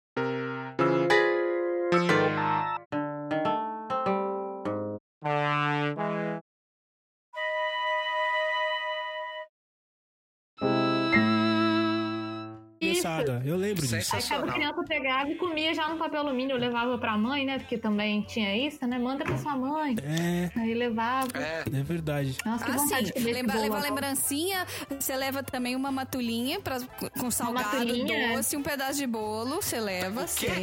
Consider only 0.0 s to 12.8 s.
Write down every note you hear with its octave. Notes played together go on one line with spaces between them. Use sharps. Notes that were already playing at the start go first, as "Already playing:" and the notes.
C3 A#4
C#3 E3 F4 C5 E6
G#4 B4 D5 G#6 A#6 B6
F3 E6 C#7
G#2 D#3 F4 A4 B4 D5 G5 B6
A5 A#5 E6
D3
D#3
A3
C4
G3
G#2
D3
E3 G#3
D#5 B5
C3 G#3 E4 E6
A2 A#6 C7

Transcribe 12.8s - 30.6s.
criançada. Eu lembro disso. Aí cada criança pegava e comia já no papel alumínio, eu levava pra mãe, né? Porque também tinha isso, né? Manda pra sua mãe. É, Aí levava. É. é verdade. Nossa, que Ah, vontade sim. de comer esse Lembra, leva lembrancinha, você leva também uma matulinha pra, com salgado matulinha, doce, um pedaço de bolo, você leva sempre.